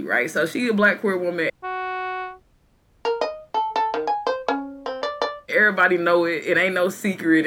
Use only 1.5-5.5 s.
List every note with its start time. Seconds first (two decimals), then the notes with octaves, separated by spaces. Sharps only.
1.64 F#4
3.05 A#4
3.21 D#5
3.54 A4
3.76 A4
3.94 D#3
4.07 G#5
4.27 C5
4.48 C#4
4.86 C4
5.03 D5
5.22 D5